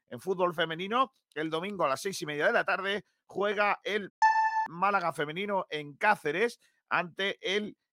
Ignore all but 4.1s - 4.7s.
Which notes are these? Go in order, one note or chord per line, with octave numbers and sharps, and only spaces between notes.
A5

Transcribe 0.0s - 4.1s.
En fútbol femenino, el domingo a las 6 y media de la tarde juega el